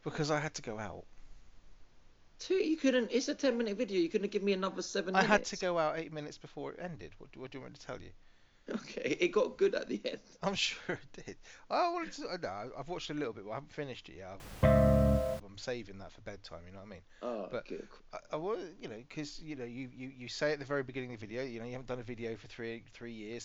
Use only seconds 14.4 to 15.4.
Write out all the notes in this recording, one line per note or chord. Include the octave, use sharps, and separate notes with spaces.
C#2 A2 C5 D#5 E5